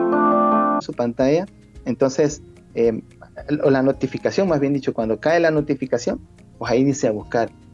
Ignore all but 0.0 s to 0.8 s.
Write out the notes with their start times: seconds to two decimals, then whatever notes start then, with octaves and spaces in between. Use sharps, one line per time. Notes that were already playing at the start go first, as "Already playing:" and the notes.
Already playing: F3 A3 C4
0.12 D4
0.32 D4
0.51 A3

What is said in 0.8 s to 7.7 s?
su pantalla, entonces, em, o la notificación, más bien dicho, cuando cae la notificación, pues ahí dice a buscar,